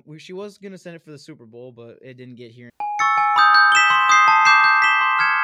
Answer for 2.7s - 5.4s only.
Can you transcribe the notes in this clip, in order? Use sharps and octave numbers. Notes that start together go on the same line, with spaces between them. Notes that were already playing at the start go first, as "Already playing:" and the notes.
G#5
C#6 E6 A6 C#7
G#5
B5 D#6 G6
G6
B6 E7 G7
C6
D#6 G6 C7
A5
D6 G6 C7 E7
G6
B6 E7 G7
C6
F6 G#6 C#7 E7